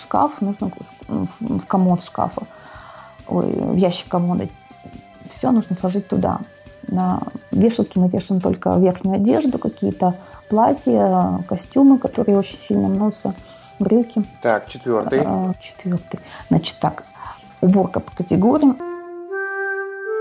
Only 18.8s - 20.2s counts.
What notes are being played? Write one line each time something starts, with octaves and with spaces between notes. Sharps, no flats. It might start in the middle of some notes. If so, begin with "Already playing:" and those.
Already playing: F4
G4
A4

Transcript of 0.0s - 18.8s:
шкаф, нужно в, в комод шкафа, ой, в ящик комода. Все нужно сложить туда. На вешалке мы вешаем только верхнюю одежду, какие-то платья, костюмы, которые очень сильно мнутся брюки. Так, четвертый. А, четвертый. Значит так, уборка по категориям,